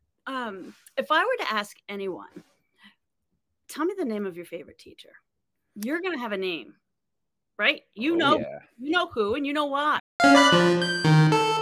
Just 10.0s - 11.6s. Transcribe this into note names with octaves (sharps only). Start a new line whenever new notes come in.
C#4 F5
D5 B5 F#6
F3
G6
D#3
A4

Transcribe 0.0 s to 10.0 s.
um, if I were to ask anyone, tell me the name of your favorite teacher, you're going to have a name, right? You oh, know, yeah. you know who, and you know why.